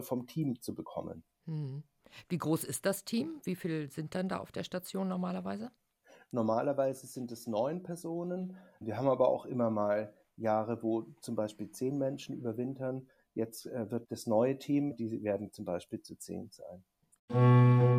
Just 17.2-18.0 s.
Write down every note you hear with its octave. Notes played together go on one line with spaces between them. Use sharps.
B2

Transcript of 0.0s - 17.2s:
vom Team zu bekommen. Hm. Wie groß ist das Team? Wie viele sind dann da auf der Station normalerweise? Normalerweise sind es neun Personen. Wir haben aber auch immer mal Jahre, wo zum Beispiel zehn Menschen überwintern. Jetzt äh, wird das neue Team, die werden zum Beispiel zu zehn sein.